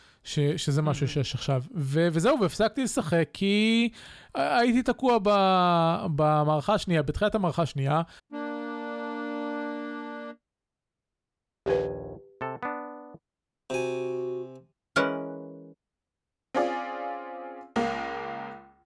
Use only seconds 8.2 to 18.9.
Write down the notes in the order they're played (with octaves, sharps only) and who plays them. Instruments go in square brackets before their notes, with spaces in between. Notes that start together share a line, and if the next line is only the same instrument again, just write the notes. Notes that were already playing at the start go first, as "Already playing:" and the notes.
[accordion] A#3 D4
[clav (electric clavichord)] A#1 D#2 G#5 [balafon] G4 B4
[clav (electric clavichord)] C3 A4
B3 D4
[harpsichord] C3 G#5 [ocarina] F#4
[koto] E3 G#3 C#4 A#4 B4 F#5
[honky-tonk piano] C4 C#4 F4 G#4 D5
C#2 G#3 A#3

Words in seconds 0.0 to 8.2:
ש, שזה משהו שיש עכשיו. ו, וזהו, והפסקתי לשחק כי הייתי תקוע ב, במערכה השנייה, בתחילת המערכה השנייה,